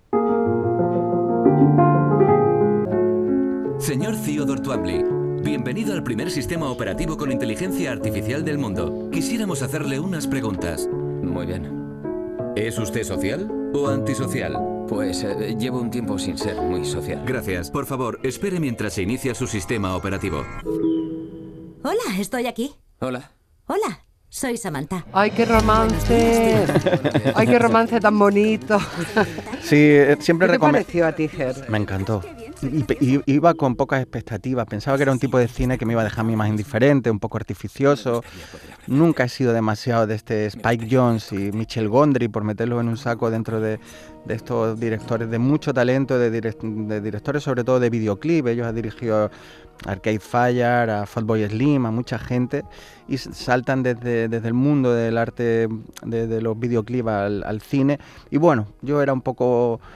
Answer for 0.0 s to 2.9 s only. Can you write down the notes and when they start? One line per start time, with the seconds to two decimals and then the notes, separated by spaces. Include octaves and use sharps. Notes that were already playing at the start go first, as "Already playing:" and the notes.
0.13 A#3 G#4
0.29 A#3
0.46 A#2
0.62 A#2
0.79 F3
0.95 F3
1.12 F3
1.29 A#3
1.45 D3 G4
1.61 D3
1.78 D3 F4
1.95 F3
2.11 G#3 G#4
2.20 G4
2.27 A#2 G#4
2.44 A#2
2.61 G#3